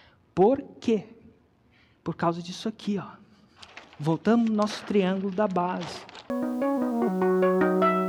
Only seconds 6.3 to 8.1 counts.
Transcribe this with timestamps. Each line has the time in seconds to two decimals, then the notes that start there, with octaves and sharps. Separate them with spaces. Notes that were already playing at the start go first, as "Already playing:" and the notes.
Already playing: B3 C#5
6.43 D#4
6.62 C#4 C#5
6.77 B3 D#4
6.92 A#3
7.02 F#4
7.08 F#3
7.21 F#4
7.42 C#5
7.61 D#4
7.82 E5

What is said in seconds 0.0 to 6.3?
Por quê? Por causa disso aqui, ó. Voltamos no nosso triângulo da base.